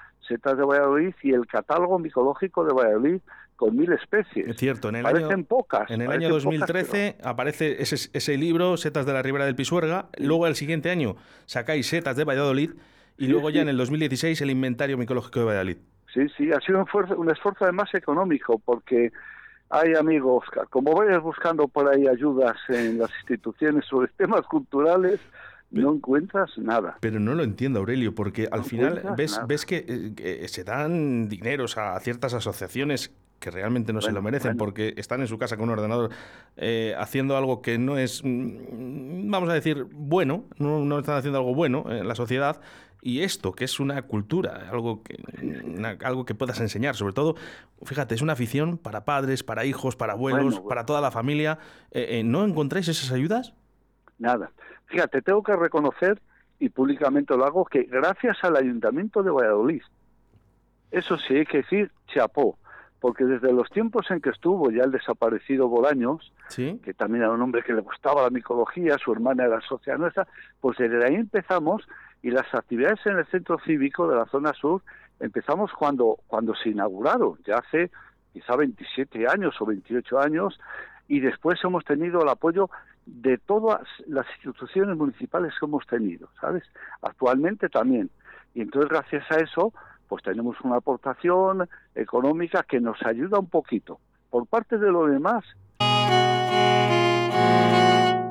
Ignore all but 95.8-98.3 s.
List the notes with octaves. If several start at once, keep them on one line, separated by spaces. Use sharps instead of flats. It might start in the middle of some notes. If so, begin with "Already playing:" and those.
Already playing: B2 G#3 G#4
F#4
B2 G#3 F#4
F4
A#2 F3 G#3 F#4
F#4